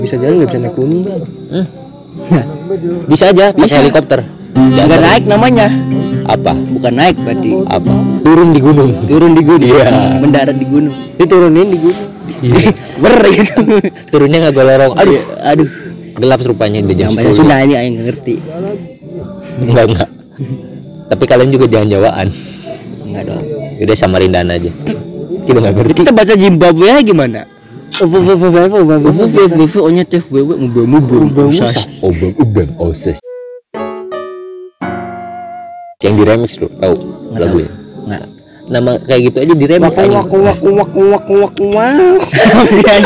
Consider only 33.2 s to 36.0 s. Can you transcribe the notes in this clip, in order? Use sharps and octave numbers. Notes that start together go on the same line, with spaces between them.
B4
A3 F#4 G#4 C#5
D5 D#5
F#2 A#2 F5 F#5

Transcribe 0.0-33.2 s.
bisa jalan nggak bisa naik gunung. Hmm. bisa aja pakai helikopter Enggak naik namanya. apa Bukan naik berarti. apa turun di gunung Turun di gunung. Iya. Mendarat di gunung. Diturunin di gunung. Ber gitu. turunnya nggak golorong aduh Aduh. gelap rupanya di jam 10 Sunda ini aing nggak ngerti. enggak enggak tapi kalian juga jangan jawaan Enggak dong. udah samarindan aja kita nggak ngerti Kita bahasa Zimbabwe gimana? Onya teh wewe mubah mubah usas. obeng ubeng oses